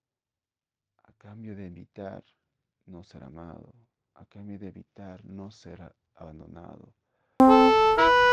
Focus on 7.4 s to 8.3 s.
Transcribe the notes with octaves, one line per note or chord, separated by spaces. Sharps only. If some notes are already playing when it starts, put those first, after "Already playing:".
Already playing: C4
A4
E4 B4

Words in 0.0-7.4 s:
a cambio de evitar no ser amado, a cambio de evitar no ser abandonado,